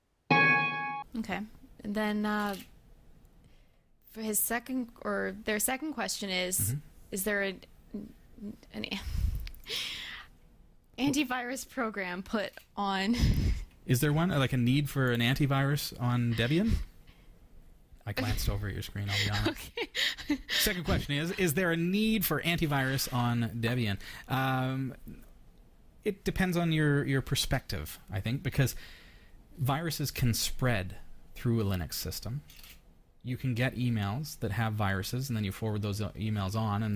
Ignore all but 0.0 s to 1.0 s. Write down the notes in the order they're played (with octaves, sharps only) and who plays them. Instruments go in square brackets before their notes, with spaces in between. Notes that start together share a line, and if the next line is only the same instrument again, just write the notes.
[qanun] G#5 C#6